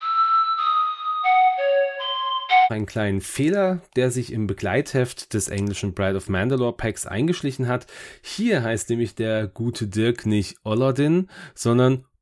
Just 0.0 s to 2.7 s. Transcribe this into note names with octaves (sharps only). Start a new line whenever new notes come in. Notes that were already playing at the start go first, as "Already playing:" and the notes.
E6
D#6
F#5
C#5
C6
F#5